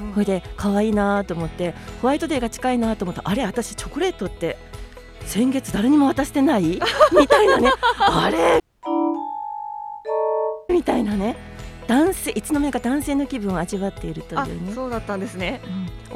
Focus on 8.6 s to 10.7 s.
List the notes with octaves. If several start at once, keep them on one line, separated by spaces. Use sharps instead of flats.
D4 E4 D5 F#5 A#5 B5
G#5 A5
A4 D5 D#5 A5 A#5 C#6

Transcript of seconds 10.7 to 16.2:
みたいなね男性いつの間にか男性の気分を味わっているとあいうね。そうだったんですね。うん。